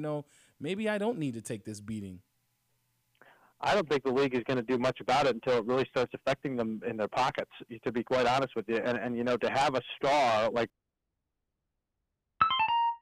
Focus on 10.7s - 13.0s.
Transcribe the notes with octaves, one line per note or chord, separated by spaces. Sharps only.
E6
C6
A5
A#5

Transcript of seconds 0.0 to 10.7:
know, maybe I don't need to take this beating? I don't think the league is going to do much about it until it really starts affecting them in their pockets. To be quite honest with you, and and you know to have a star like